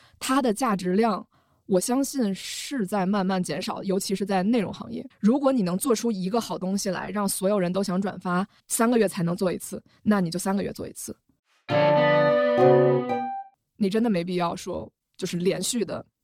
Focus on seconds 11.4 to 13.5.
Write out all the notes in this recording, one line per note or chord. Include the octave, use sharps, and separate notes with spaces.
D3 F3 F4 A4 C#5 D5
B3
C#3 C4 F#4
G5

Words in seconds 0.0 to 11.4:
它的价值量，我相信是在慢慢减少，尤其是在内容行业。如果你能做出一个好东西来，让所有人都想转发，三个月才能做一次，那你就三个月做一次，